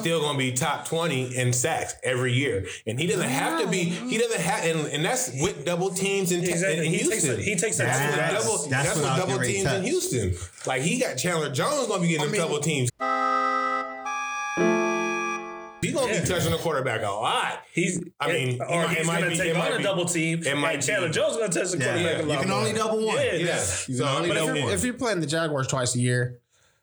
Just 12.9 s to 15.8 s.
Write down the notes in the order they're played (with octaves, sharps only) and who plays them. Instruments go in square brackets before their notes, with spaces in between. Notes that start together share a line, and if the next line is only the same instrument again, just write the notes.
[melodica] C4 G#4 E5
G#5 D6
[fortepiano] F3 A3